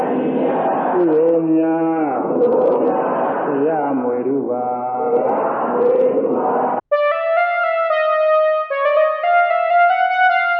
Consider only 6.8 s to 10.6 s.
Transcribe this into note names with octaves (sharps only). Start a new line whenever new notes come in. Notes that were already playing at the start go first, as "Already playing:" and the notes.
D5
E5
F5
E5
D#5
C#5
D5
D#5
F5
E5
F5
F#5
F#5
F5